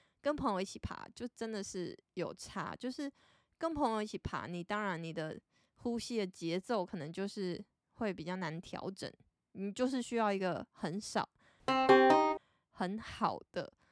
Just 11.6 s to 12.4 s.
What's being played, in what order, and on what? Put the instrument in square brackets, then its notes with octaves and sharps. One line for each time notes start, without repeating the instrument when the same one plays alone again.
[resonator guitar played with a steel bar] C4
[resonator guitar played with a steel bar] C4 [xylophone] G4
[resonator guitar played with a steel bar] D#4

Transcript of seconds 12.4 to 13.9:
很好的。